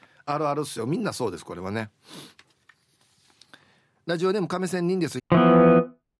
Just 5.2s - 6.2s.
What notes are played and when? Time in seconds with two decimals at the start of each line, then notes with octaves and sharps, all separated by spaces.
5.32 F3
5.34 E3
5.37 B3